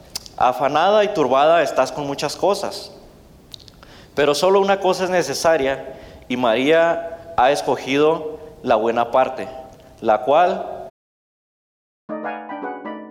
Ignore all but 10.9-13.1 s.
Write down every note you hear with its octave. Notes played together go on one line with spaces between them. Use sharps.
A3 D#4 D5 D#5
B4 D5 F5 F#5 G#5 A#5
D4 G5 B5
C#4 F#4 G#4 B4 F#5
A3 D#4 D5 B5